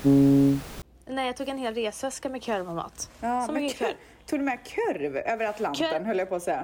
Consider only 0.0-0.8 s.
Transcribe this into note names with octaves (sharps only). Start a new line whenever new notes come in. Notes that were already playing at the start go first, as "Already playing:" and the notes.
C#3